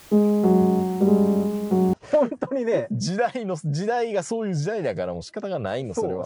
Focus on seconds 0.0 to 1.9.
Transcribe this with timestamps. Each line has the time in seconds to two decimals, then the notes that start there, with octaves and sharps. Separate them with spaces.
0.11 G#3
0.43 F#3
1.00 G3
1.07 G#3
1.71 F#3